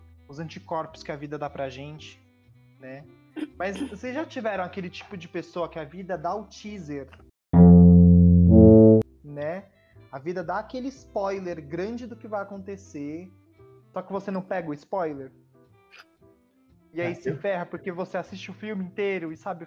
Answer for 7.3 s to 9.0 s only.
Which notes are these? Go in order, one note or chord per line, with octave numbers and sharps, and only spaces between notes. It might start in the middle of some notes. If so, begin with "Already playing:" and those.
F2
A2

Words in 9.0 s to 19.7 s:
né? A vida dá aquele spoiler grande do que vai acontecer, só que você não pega o spoiler? E aí Ah, se eu- ferra porque você assiste o filme inteiro e sabe o